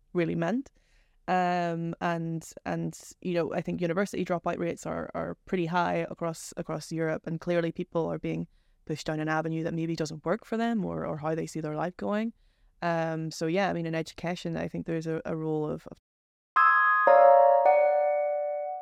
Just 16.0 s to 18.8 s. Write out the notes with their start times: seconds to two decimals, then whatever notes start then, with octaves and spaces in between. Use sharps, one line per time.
16.56 C6 D#6 E6 G#6
17.07 C#5 D5 F5 A#5
17.65 D5 F#5